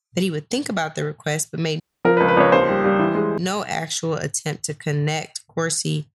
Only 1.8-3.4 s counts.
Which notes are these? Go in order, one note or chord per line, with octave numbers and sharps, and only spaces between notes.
F3 A#4
B4
C#2
B4
C#2 C#5
D#2 C5
G3
G3
E3
G#3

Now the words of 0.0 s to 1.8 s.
that he would think about the request, but made